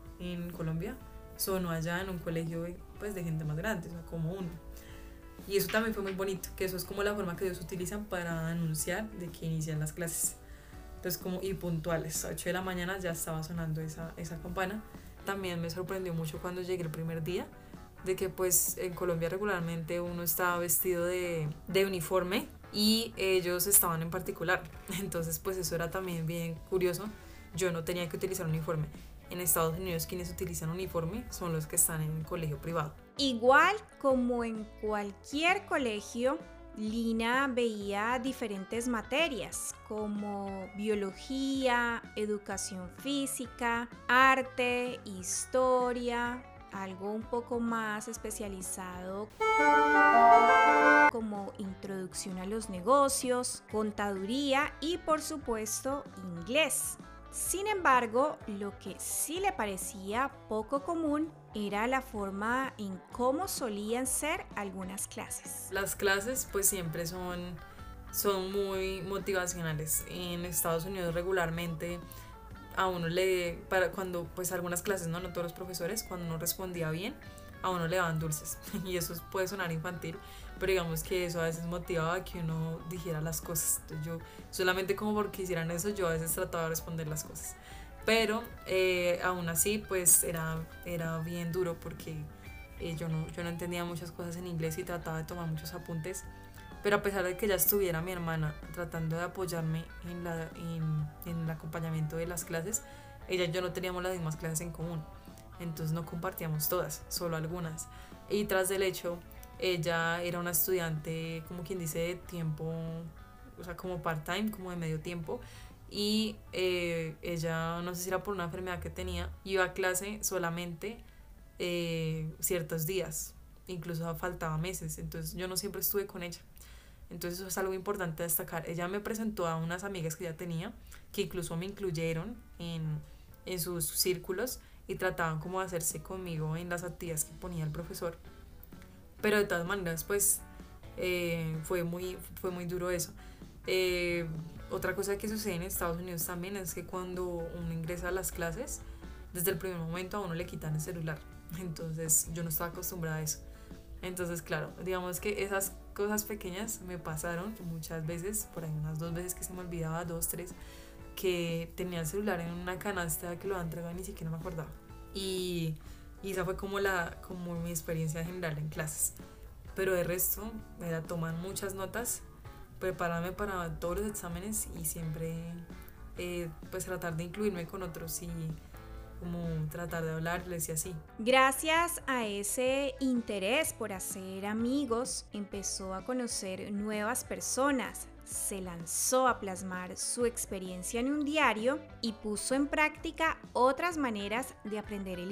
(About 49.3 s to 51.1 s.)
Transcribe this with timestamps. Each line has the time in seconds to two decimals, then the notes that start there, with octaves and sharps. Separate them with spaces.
49.41 A4
49.59 D4
49.76 D4
49.94 G4
50.13 A#3
50.31 A4
50.49 C5
50.67 D4
50.85 C5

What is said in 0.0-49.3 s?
en Colombia, sonó allá en un colegio pues, de gente más grande, o sea, como uno. Y eso también fue muy bonito, que eso es como la forma que ellos utilizan para anunciar de que inician las clases. Entonces, como y puntuales, a 8 de la mañana ya estaba sonando esa, esa campana. También me sorprendió mucho cuando llegué el primer día, de que pues en Colombia regularmente uno estaba vestido de, de uniforme y ellos estaban en particular. Entonces, pues eso era también bien curioso yo no tenía que utilizar uniforme. En Estados Unidos quienes utilizan uniforme son los que están en el colegio privado. Igual como en cualquier colegio, Lina veía diferentes materias como biología, educación física, arte, historia, algo un poco más especializado